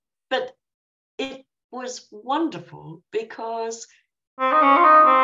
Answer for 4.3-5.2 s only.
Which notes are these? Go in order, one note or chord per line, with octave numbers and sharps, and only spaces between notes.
C4
D#4
C#4
F4
D#4
C4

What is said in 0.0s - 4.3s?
but it was wonderful because